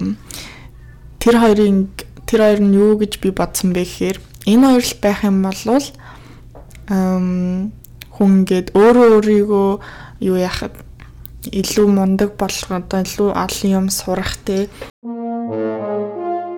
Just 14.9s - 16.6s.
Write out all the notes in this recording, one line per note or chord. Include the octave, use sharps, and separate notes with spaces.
A#3
A2
G#3
F4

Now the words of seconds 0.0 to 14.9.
Тэр хоёрын тэр хоёр нь юу гэж би бодсон бэ гэхээр энэ хоёр л байх юм бол хүн ингээд өөрөө өөрийгөө юу яхад илүү мундаг болох одоо илүү олон юм сурах те